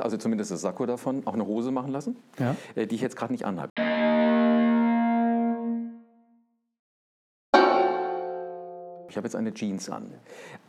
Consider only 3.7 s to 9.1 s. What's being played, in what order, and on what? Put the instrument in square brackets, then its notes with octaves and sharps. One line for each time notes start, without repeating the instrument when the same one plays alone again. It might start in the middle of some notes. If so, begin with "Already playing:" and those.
[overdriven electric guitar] A#3 D#5
[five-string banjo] F3 F#4 A4 G5